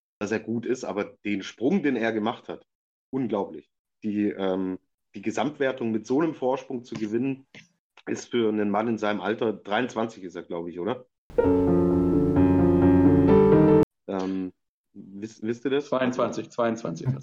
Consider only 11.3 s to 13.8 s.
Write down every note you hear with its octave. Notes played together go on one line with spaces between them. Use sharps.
A#4
F#2 A4
F3
F#2
D3
F#2
F3
F#2
D3
G3 A4
D#3
A4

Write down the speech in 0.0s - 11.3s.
dass er gut ist, aber den Sprung, den er gemacht hat, unglaublich. Die, ähm, die Gesamtwertung mit so einem Vorsprung zu gewinnen, ist für einen Mann in seinem Alter, 23 ist er, glaube ich, oder?